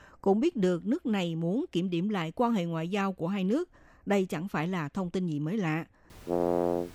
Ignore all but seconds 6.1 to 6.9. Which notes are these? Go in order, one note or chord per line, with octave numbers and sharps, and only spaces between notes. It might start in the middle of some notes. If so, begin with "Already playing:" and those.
F2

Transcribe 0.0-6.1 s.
cũng biết được nước này muốn kiểm điểm lại quan hệ ngoại giao của hai nước. Đây chẳng phải là thông tin gì mới lạ.